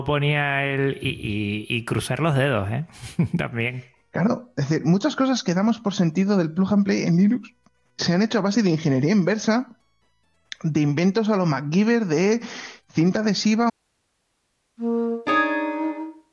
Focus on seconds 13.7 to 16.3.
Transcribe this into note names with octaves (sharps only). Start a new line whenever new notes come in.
A#3
D4 D#4 G#4 C#5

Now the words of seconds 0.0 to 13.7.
ponía el... y, cruzar los dedos, ¿eh? También. Claro, es decir, muchas cosas que damos por sentido del plug and play en Linux se han hecho a base de ingeniería inversa de inventos a lo MacGyver de cinta adhesiva,